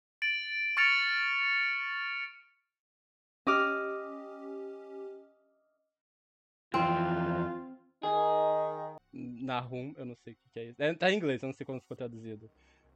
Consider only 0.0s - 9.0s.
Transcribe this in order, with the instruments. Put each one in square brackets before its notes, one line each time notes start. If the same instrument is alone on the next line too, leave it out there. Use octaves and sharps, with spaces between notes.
[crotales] A6 D7 F#7
C#6 F6 A6 C#7 D7 F7
[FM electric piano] C#4 G4 [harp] D#5 D6 F6
[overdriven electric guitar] F2 E3 [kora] C4 [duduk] F4
[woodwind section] D#3 [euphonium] D#4 [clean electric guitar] G#4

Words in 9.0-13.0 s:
Nahum, eu não sei o que, é isso. É, tá em inglês, eu não sei como ficou traduzido.